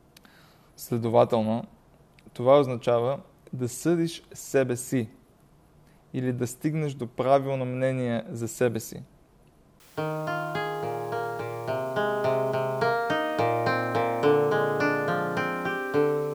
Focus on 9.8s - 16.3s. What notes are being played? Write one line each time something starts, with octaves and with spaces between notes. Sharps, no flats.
D#3
F4
G#4
A#2
A#3
A#2
C3
G#3
C3
C3
A#3
D#4
A#2
C4
A#2
D3
G#3
D4
F3
C4
G4
D3